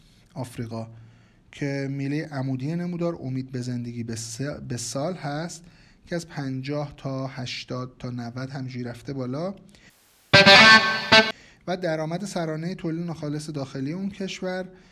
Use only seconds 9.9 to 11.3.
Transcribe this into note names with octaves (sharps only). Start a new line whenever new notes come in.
G3
G3
B3
A3
A3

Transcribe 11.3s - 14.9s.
و درآمد سرانه تولید ناخالص داخلی اون کشور